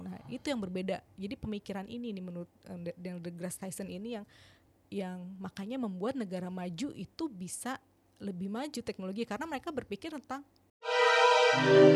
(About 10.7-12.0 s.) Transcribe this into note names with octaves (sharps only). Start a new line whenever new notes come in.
A#4 B4 D#5 E5 G5 B5
C3 D#3 G4 D5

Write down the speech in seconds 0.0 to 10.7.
Nah itu yang berbeda. Jadi pemikiran ini nih menurut uh, deGrasse Tyson ini yang yang makanya membuat negara maju itu bisa lebih maju teknologi. Karena mereka berpikir tentang